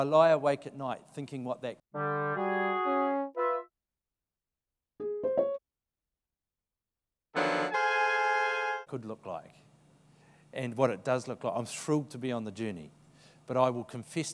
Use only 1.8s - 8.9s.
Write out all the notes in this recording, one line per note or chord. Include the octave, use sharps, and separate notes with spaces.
D3 G3
G3 F#4 G#4
C#4
F4 B4 E5
G#4
C5
C#5
D3 D#3 F3 F#3 B3 A4
G#4 A4 C5 F5 G#5